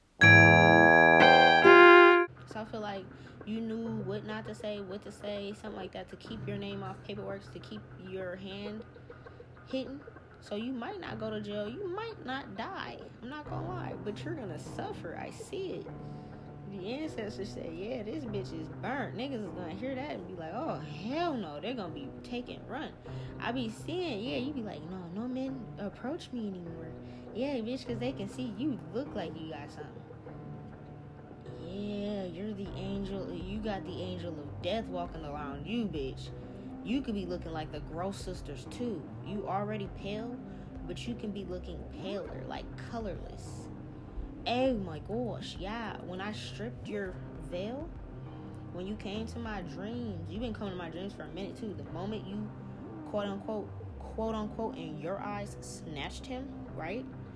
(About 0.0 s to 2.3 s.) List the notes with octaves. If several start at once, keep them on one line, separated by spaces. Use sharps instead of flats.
E2 G#2 E3 G#6 D7
C5 G5
F4 G4